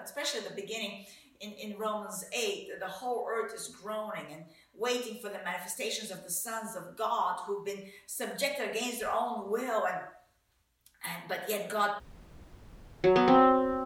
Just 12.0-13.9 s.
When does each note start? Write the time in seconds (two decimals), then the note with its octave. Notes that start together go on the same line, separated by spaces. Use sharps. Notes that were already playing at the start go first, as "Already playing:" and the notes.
13.04 F#3
13.16 B3
13.28 C4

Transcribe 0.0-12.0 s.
especially at the beginning in, in Romans 8, the whole earth is groaning and waiting for the manifestations of the sons of God who've been subjected against their own will. And, and but yet God